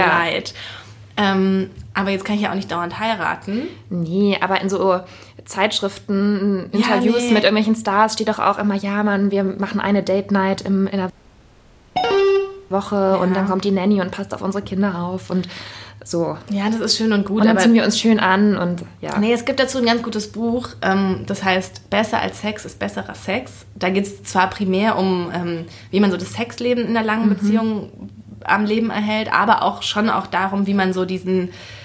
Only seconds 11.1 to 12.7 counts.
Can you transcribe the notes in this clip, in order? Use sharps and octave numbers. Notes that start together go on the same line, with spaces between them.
F#5
A#4
G4